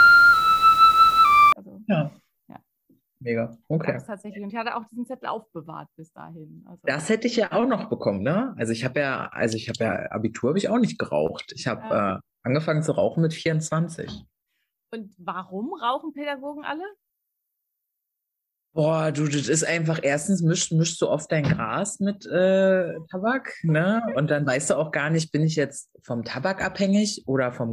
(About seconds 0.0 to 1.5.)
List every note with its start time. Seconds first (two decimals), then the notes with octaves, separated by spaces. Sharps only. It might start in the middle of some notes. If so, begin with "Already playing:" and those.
Already playing: F6
0.33 E6
1.25 D6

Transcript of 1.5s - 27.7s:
Also Ja. Ja. Mega. Okay. es tatsächlich. Und ich hatte auch diesen Zettel aufbewahrt bis dahin. Also, Das hätte ich ja auch noch bekommen, ne? Also ich habe ja, also ich habe ja Abitur habe ich auch nicht geraucht. Ich habe Ja. äh, angefangen zu rauchen mit 24. Und warum rauchen Pädagogen alle? Boah, du, das ist einfach, erstens mischst, mischst du oft dein Gras mit äh, Tabak, ne? Und dann weißt du auch gar nicht, bin ich jetzt vom Tabak abhängig oder vom